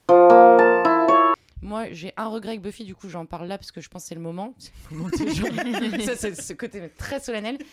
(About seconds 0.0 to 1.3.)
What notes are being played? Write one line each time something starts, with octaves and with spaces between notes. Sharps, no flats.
F3
A#3
A5
E4
C#5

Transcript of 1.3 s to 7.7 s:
moi j'ai un regret avec Buffy du coup j'en parle là parce que je pense que c'est le moment c'est le moment de genre- ça c'est ce côté très solennel